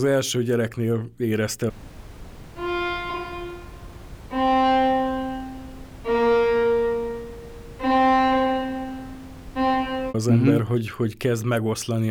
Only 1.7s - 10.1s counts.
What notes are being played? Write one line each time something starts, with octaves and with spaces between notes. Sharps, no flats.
F4
C4
A#3
C4
C4